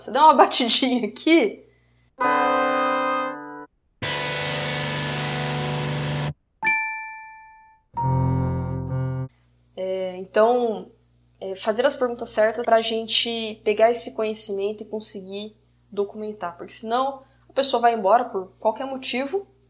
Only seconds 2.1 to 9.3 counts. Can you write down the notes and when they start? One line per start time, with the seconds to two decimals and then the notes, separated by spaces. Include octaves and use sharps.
2.20 D3 C4 B4 C5 D#6
4.03 D2 B3
6.63 A5 A6 D7
7.97 F1 C3 A#5
8.89 C3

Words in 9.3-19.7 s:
é, então é, fazer as perguntas certas para a gente pegar esse conhecimento e conseguir documentar, porque senão a pessoa vai embora por qualquer motivo